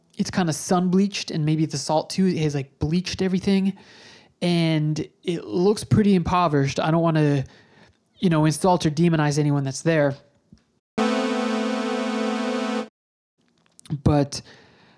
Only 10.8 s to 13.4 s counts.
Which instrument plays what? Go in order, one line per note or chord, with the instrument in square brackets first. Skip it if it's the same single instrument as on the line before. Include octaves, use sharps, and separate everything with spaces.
[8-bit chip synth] A3 B3 C4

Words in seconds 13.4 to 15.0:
but